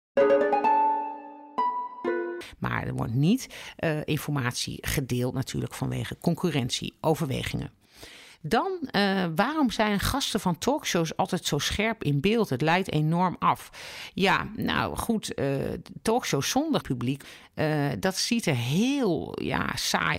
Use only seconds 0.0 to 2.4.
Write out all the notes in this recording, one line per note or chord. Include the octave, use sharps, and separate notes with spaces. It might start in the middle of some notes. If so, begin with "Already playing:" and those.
D4 G#4 B4 C#5
C#5
D5
G#5
A5
B5
F4 B4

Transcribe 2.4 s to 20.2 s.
Maar er wordt niet informatie gedeeld natuurlijk vanwege concurrentieoverwegingen. Dan, uh, waarom zijn gasten van talkshows altijd zo scherp in beeld? Het leidt enorm af. Ja, nou goed, uh, talkshows zonder publiek, uh, dat ziet er heel ja, saai